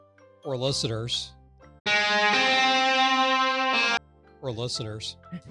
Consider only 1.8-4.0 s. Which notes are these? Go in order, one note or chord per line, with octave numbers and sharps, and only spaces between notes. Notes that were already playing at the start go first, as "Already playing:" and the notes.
G#3
C4
A#3